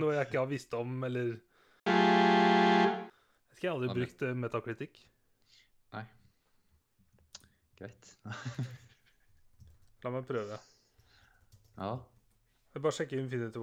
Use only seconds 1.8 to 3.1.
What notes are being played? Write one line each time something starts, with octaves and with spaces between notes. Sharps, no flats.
F#3 A3 F4 G4 G#4